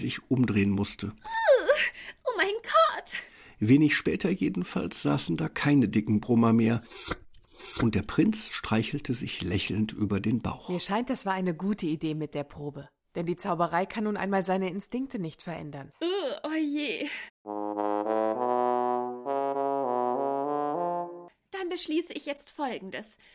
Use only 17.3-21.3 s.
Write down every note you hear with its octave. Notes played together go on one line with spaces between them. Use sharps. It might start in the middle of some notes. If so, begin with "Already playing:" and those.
G#2
G#2
A2
B2
C#3
C#3
B2
C#3
D3
F3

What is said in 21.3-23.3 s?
Dann beschließe ich jetzt Folgendes.